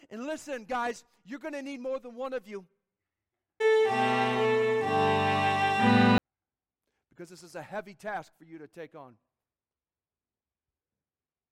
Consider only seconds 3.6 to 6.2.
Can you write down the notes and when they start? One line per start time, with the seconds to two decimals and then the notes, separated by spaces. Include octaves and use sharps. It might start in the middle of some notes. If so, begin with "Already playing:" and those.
Already playing: A4
3.88 B2 A3 G4
4.36 A4
4.83 G2 D3 A3 G4
5.80 A2 G3 B3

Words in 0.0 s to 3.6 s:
And listen, guys, you're going to need more than one of you